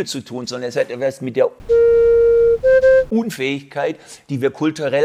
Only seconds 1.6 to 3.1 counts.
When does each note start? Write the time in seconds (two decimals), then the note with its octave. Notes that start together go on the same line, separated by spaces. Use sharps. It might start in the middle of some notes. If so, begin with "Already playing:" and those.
1.69 A#4
2.63 C5
2.82 C5